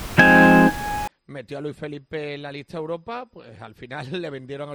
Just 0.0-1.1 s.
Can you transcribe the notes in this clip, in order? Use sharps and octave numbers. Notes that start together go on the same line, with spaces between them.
F3 G#3 C4 D#4 G#5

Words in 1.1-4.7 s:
metió a Luis Felipe en la lista de Europa, pues al final le vendieron a